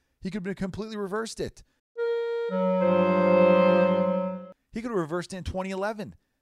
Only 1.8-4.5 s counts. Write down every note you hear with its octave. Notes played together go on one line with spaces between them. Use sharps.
A#4
F#3
G2 F3 C5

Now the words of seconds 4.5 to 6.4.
He could have reversed it in 2011,